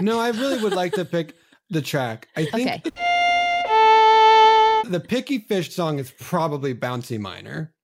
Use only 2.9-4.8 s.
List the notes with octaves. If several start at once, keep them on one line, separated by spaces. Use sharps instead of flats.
F5
A4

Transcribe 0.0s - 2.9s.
No, I really would like to pick the track. I think Okay.